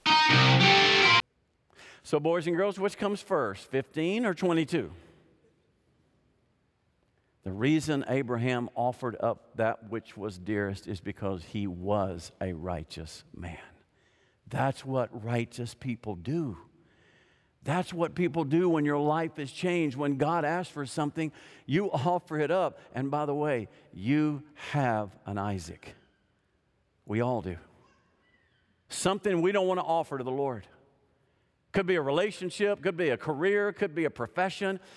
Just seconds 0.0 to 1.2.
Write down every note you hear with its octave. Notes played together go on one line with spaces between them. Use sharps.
D#4
C2
G4 A4
A#4 C6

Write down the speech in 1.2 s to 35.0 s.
So, boys and girls, which comes first, 15 or 22? The reason Abraham offered up that which was dearest is because he was a righteous man. That's what righteous people do. That's what people do when your life is changed. When God asks for something, you offer it up. And by the way, you have an Isaac. We all do. Something we don't want to offer to the Lord. Could be a relationship, could be a career, could be a profession,